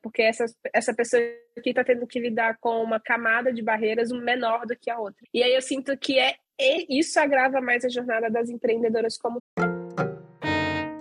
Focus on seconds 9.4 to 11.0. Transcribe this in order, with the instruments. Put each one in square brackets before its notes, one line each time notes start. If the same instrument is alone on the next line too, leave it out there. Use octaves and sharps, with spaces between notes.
[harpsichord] F2 A4 F5 [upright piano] F3 A#4
[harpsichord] C3 D#3 F#3
[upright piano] F#1 D3 [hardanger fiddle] D#4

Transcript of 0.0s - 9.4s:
Porque essa, essa pessoa aqui está tendo que lidar com uma camada de barreiras menor do que a outra. E aí eu sinto que é e isso agrava mais a jornada das empreendedoras como